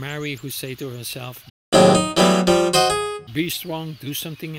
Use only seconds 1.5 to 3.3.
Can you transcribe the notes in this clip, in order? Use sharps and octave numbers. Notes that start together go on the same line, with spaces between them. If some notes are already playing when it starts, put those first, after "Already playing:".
D#2 A2 C3 F#3 G#3 D4
D#4
E3 F#3 G3 A3 B3
F3 G3
F#4 C5 D#5 F#5
G#4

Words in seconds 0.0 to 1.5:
Mary who say to herself,